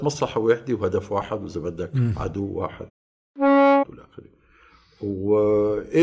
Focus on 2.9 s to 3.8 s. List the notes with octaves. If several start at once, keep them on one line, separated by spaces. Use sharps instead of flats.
C#4